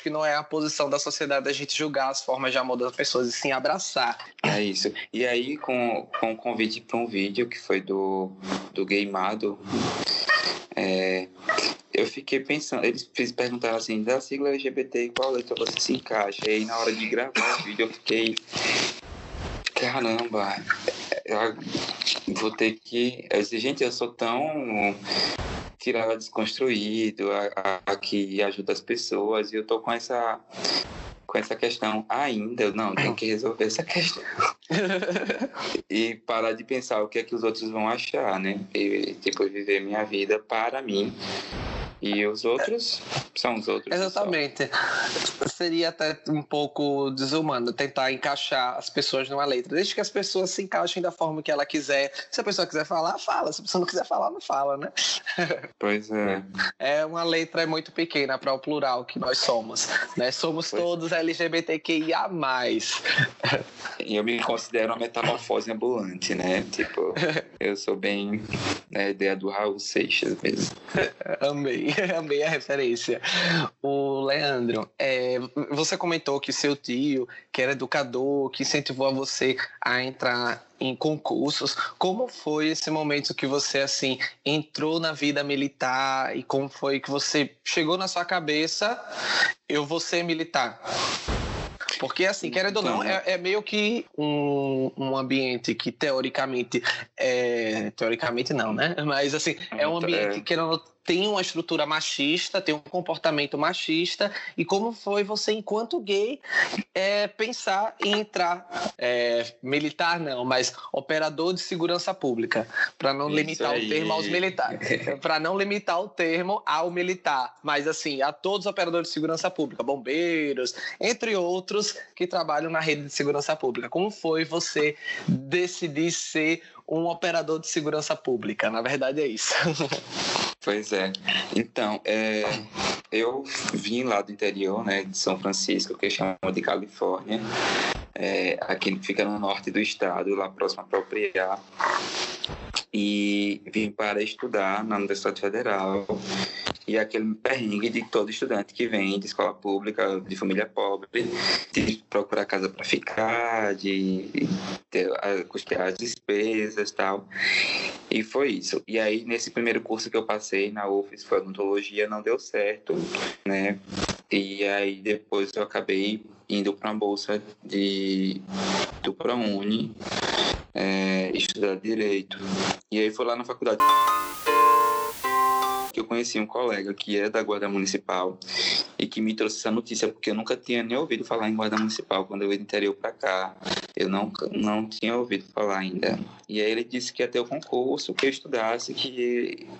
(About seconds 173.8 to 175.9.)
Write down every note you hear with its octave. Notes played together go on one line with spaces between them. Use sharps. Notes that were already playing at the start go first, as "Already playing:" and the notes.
Already playing: D4 F4 A4
D6
D#6
A#3 D4 F4 A4
C4 G4
D6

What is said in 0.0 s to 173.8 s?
que não é a posição da sociedade a gente julgar as formas de amor das pessoas e sim abraçar. É isso. E aí, com, com o convite para um vídeo que foi do, do Gameado, é, eu fiquei pensando, eles perguntaram assim, da sigla LGBT, qual letra você se encaixa? E aí na hora de gravar o vídeo eu fiquei, caramba, eu vou ter que. Gente, eu sou tão tirada desconstruído, a, a, que ajuda as pessoas, e eu tô com essa com essa questão ainda, não, tem que resolver essa questão. e parar de pensar o que é que os outros vão achar, né? E, tipo, viver minha vida para mim e os outros são os outros. Exatamente. Seria até um pouco desumano tentar encaixar as pessoas numa letra. Desde que as pessoas se encaixem da forma que ela quiser. Se a pessoa quiser falar, fala. Se a pessoa não quiser falar, não fala, né? Pois é. É uma letra muito pequena para o plural que nós somos. Né? Somos pois todos LGBTQIA. E eu me considero uma metamorfose ambulante, né? Tipo, eu sou bem a ideia do Raul Seixas mesmo. Amei. Amei a referência. O Leandro, é, você comentou que seu tio, que era educador, que incentivou a você a entrar em concursos. Como foi esse momento que você assim entrou na vida militar e como foi que você chegou na sua cabeça eu vou ser militar? Porque, assim, querendo ou não, é, é meio que um, um ambiente que, teoricamente, é. Teoricamente, não, né? Mas, assim, é um ambiente que, querendo tem uma estrutura machista, tem um comportamento machista, e como foi você, enquanto gay, é, pensar em entrar é, militar, não, mas operador de segurança pública, para não Isso limitar aí. o termo aos militares, para não limitar o termo ao militar, mas assim, a todos os operadores de segurança pública, bombeiros, entre outros que trabalham na rede de segurança pública. Como foi você decidir ser um operador de segurança pública? Na verdade é isso. Pois é. Então, é, eu vim lá do interior, né, de São Francisco, que chamam de Califórnia, é, aqui fica no norte do estado, lá próximo a Propriar, e vim para estudar na Universidade Federal e aquele perrengue de todo estudante que vem de escola pública, de família pobre, de procurar casa para ficar, de ter, custear as despesas tal. E foi isso. E aí, nesse primeiro curso que eu passei na UFES, foi odontologia, não deu certo, né? E aí, depois eu acabei indo para uma bolsa de, do ProUni, é, estudar direito. E aí foi lá na faculdade